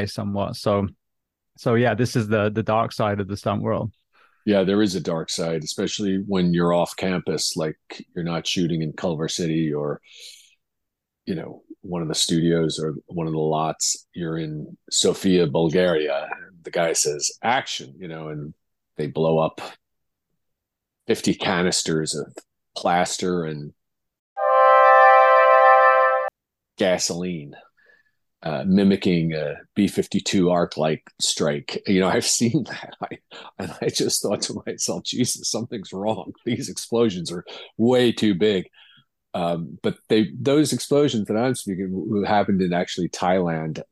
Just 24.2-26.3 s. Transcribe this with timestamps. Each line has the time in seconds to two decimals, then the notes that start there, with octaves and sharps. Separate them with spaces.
24.39 C5 D5 E5 G5